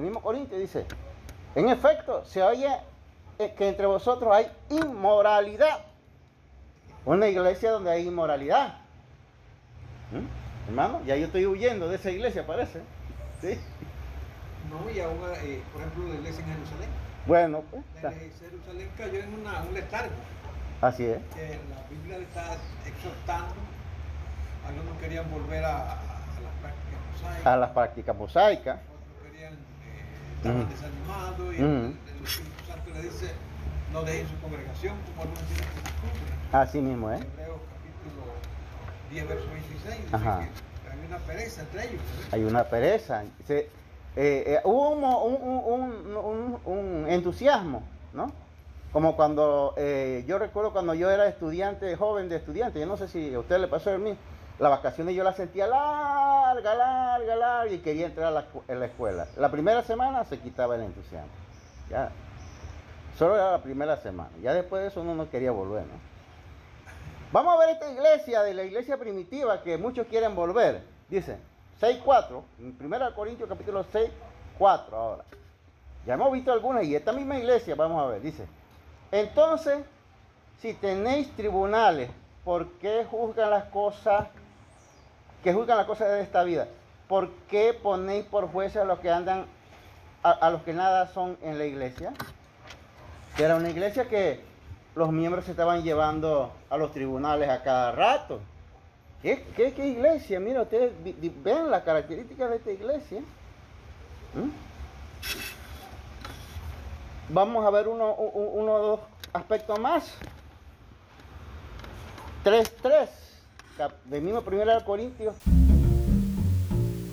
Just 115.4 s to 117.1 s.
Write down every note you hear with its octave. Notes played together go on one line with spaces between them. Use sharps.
C2 F3
C#2
A#2
D#3 G3
F#2
A#1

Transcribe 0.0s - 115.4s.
mismo Corinto dice, en efecto, se oye que entre vosotros hay inmoralidad. Una iglesia donde hay inmoralidad. ¿Mm? Hermano, ya yo estoy huyendo de esa iglesia, parece. ¿Sí? No, y aún, eh, por ejemplo, la iglesia en Jerusalén. Bueno, pues. Jerusalén cayó en una, un letargo. Así es. que la Biblia le está exhortando. Algunos querían volver a, a las prácticas mosaicas. A las prácticas mosaicas. Otros querían, eh, estaban Ujú. desanimados y Ujú. el, el Espíritu Santo le dice, no dejen su congregación como algunos tienen costumbre. Así mismo, ¿eh? Hebreos capítulo 10, verso 26, dice Ajá. que hay una pereza entre ellos. Hay una pereza. Se- eh, eh, hubo un, mo- un- un- un- un entusiasmo, ¿no? Como cuando, eh, yo recuerdo cuando yo era estudiante, joven de estudiante, yo no sé si a usted le pasó a mí, las vacaciones yo las sentía larga, larga, larga y quería entrar a la, en la escuela. La primera semana se quitaba el entusiasmo. Ya. Solo era la primera semana. Ya después de eso uno no quería volver, ¿no? Vamos a ver esta iglesia de la iglesia primitiva que muchos quieren volver. Dice 6.4, en 1 Corintios capítulo 6, 4 ahora. Ya hemos visto algunas y esta misma iglesia, vamos a ver, dice. Entonces, si tenéis tribunales, ¿por qué juzgan las cosas que juzgan las cosas de esta vida? ¿Por qué ponéis por jueces a los que andan, a, a los que nada son en la iglesia? Que era una iglesia que los miembros se estaban llevando a los tribunales a cada rato. ¿Qué, qué, qué iglesia? Mira, ustedes ven las características de esta iglesia. ¿Mm? Vamos a ver uno, uno o dos aspectos más. 3.3, cap- del mismo 1 Corintios